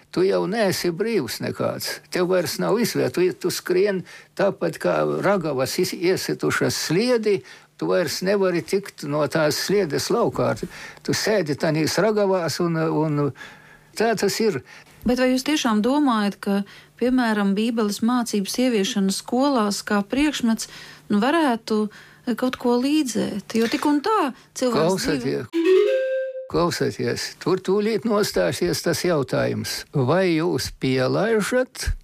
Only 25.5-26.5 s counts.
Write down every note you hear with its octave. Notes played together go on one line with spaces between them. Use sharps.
E4
F#4
G#4
C5